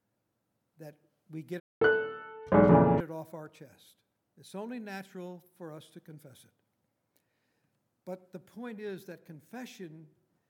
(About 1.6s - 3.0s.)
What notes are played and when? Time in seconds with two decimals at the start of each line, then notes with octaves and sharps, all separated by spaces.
1.81 A4 F#6
2.52 B1 E2 G#2
2.69 F2 A#2 C#3 E3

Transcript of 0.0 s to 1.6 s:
that we get